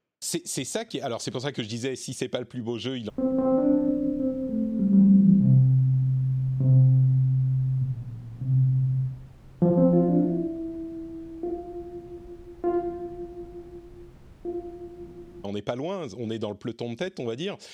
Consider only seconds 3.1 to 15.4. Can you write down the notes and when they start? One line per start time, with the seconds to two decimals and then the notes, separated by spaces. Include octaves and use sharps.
3.18 C4
3.38 C4
3.58 D4
4.20 C4
4.49 A3
4.79 G3
4.93 G3
4.99 F3
5.20 E3
5.40 C3
6.61 C3
7.81 A#2
8.41 C3
9.62 F3
9.77 C4
9.93 F4
10.08 D4
10.23 E4
11.43 F4
12.64 F4
14.45 F4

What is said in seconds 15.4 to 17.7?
en est pas loin. On est dans le peloton de tête, on va dire.